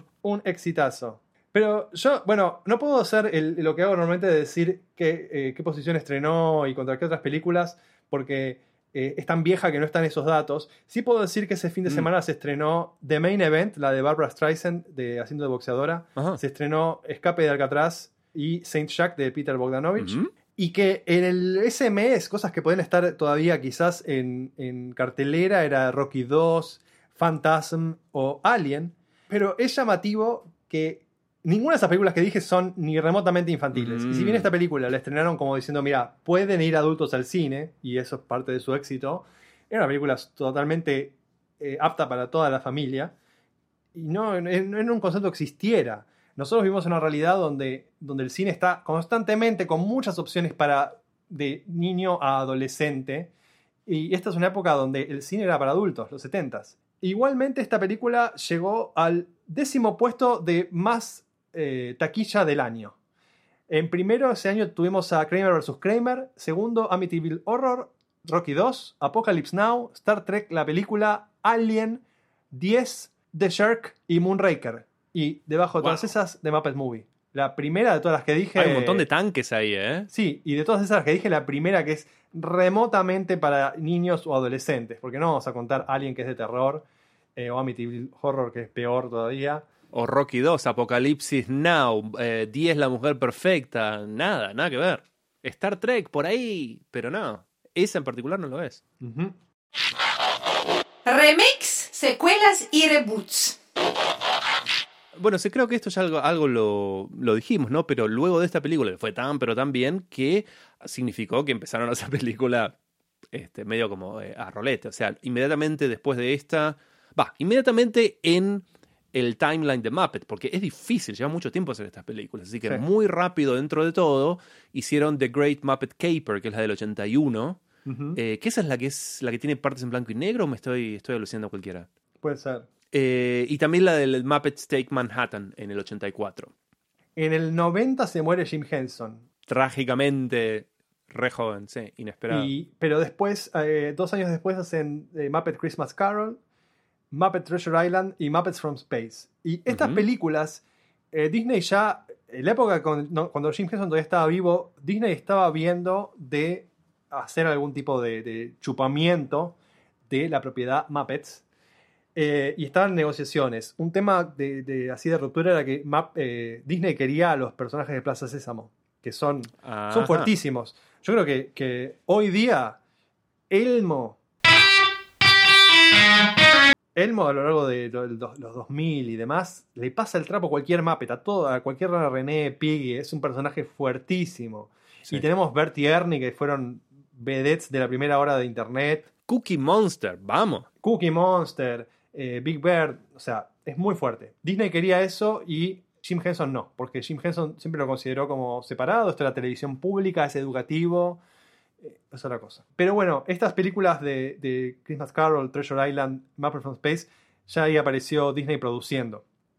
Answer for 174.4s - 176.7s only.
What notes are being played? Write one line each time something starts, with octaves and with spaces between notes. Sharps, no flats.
E4
G4
G4
G4
E4
G#3
D#4
C#4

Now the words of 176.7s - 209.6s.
Elmo a lo largo de lo- lo- los 2000 y demás, le pasa el trapo a cualquier Muppet, a, todo, a cualquier René Piggy, es un personaje fuertísimo. Sí. Y tenemos Bert y Ernie, que fueron vedettes de la primera hora de internet. Cookie Monster, vamos. Cookie Monster, eh, Big Bird, o sea, es muy fuerte. Disney quería eso y Jim Henson no, porque Jim Henson siempre lo consideró como separado, esto era televisión pública, es educativo, eh, es otra cosa. Pero bueno, estas películas de, de Christmas Carol, Treasure Island, Muppet from Space, ya ahí apareció Disney produciendo.